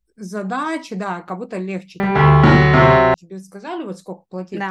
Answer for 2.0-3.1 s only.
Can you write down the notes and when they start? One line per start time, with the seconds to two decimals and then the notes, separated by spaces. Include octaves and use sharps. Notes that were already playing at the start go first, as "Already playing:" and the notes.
Already playing: G3
2.15 D2
2.43 F#3
2.73 C3